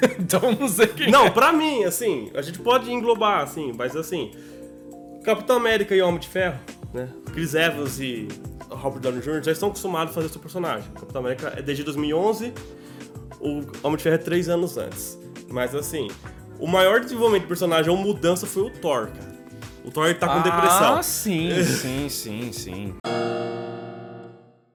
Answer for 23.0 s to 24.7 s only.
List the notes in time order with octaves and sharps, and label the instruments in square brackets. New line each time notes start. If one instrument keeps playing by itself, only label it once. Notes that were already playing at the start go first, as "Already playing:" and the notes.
[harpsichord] B1 A#2 D#3 C#5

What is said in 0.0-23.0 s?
então não sei quem Não, pra mim, assim, a gente pode englobar, assim, mas assim, Capitão América e Homem de Ferro, né? Chris Evans e Robert Downey Jr. já estão acostumados a fazer seu personagem. Capitão América é desde 2011, o Homem de Ferro é três anos antes. Mas assim, o maior desenvolvimento de personagem ou mudança foi o Thor, cara. O Thor tá com depressão. Ah, sim, sim, sim, sim.